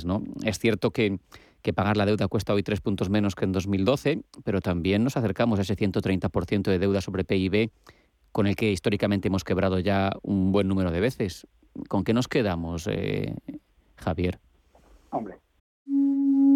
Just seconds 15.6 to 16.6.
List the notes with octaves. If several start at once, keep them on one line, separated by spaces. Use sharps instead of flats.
C#4
C#4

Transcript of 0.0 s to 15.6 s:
¿no? Es cierto que, que, pagar la deuda cuesta hoy tres puntos menos que en 2012, pero también nos acercamos a ese 130% de deuda sobre PIB con el que históricamente hemos quebrado ya un buen número de veces. ¿Con qué nos quedamos, eh, Javier? Hombre,